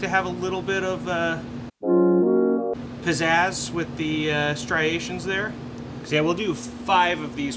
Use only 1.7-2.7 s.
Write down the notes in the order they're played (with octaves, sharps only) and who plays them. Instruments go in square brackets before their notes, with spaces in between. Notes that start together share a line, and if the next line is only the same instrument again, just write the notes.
[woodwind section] G#2 F#3 C#4 F4
D#3 A#3 C#4 F#4
A#2